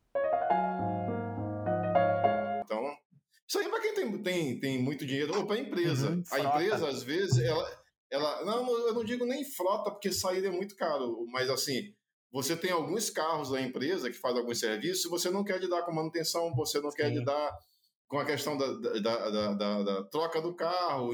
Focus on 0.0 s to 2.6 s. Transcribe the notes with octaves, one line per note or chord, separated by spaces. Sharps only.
C#5
D#5
F5
F#5
F#3 F5 G#5
G#2
A#3
G#2
F3 D#5 F#5
D#5
G#2 C#5 F5
G#3 C#5 F5